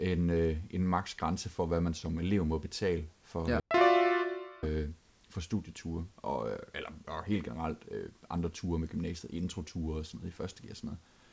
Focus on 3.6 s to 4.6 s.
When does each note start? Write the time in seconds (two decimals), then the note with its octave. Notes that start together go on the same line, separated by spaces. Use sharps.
3.71 E5
3.74 F4
3.78 F#4
3.81 D5